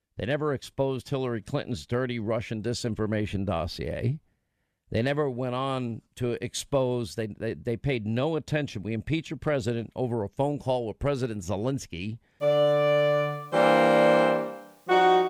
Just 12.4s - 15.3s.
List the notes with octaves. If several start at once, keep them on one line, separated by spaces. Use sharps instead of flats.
D3 D5
E3 G3 A#3 D4 C5
F3 G3 D#4 F#4